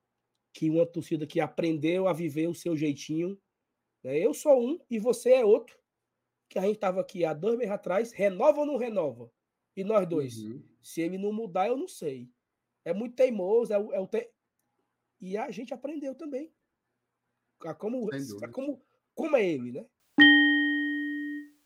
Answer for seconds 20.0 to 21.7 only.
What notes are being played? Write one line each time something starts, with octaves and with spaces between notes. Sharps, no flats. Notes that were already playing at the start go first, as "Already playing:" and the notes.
D4 A#6 G7